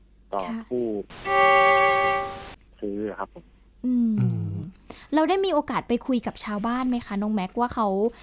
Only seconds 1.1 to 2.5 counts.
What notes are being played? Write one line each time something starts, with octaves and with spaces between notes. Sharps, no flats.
G4 C#5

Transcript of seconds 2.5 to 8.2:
ซื้อครับผมอืมเราได้มีโอกาสไปคุยกับชาวบ้านไหมคะน้องแม็กว่าเขา